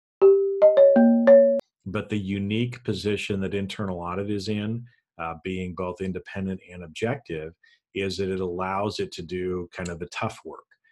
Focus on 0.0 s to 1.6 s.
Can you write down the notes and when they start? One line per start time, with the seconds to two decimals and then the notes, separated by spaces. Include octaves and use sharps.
0.22 G4
0.62 D#5
0.77 C#5
0.96 A#3
1.27 C#5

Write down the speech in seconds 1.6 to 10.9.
But the unique position that internal audit is in uh, being both independent and objective is that it allows it to do kind of the tough work